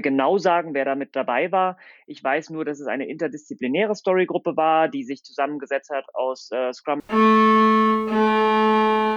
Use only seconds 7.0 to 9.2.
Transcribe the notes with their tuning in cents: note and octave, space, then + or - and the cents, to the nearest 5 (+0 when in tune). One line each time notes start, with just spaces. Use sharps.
A3 -10
A3 -25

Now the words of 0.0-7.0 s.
genau sagen, wer da mit dabei war. Ich weiß nur, dass es eine interdisziplinäre Storygruppe war, die sich zusammengesetzt hat aus äh, Scrum